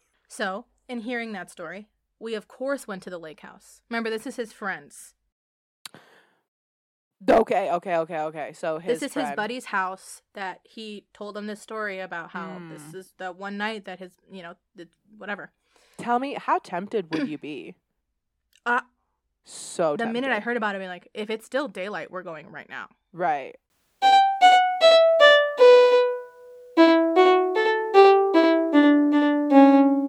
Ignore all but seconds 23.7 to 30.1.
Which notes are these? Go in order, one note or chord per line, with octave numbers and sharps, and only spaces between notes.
G5
F#5
E5
D5
B4
E4
F#4
A4
G4
E4
D4
D4
C#4